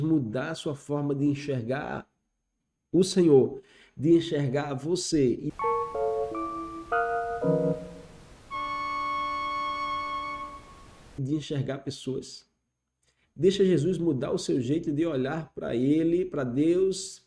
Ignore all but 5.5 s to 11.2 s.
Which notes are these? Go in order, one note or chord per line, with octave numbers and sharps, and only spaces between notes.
A#4 A5 C#6
A4 C#5 F5
E4 D6
A#4 F5 D#6 F6 F#6
D#3 F3 C#4 A#4 B4 D#5
D4 C#6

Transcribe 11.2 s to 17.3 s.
de enxergar pessoas. Deixa Jesus mudar o seu jeito de olhar para Ele, para Deus,